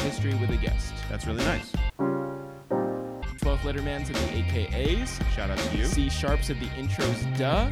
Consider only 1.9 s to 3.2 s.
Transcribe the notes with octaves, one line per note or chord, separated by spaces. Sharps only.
C#3 G3 C#4 F4
A#2 G3 C4 D#4